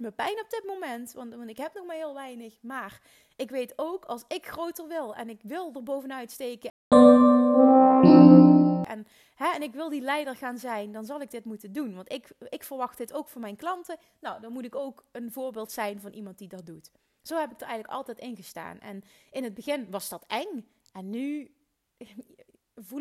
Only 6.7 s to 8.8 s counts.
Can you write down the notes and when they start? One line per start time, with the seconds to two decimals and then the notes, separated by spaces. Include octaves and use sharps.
6.92 B3 C5 D5
7.55 C4
8.03 F3 D4 D#4